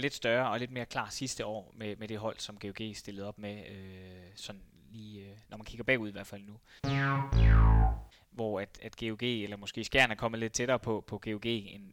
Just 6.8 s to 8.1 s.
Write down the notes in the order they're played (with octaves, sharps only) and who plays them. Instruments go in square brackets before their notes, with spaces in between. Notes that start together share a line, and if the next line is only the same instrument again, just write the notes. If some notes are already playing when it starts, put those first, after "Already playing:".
[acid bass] C#3
A1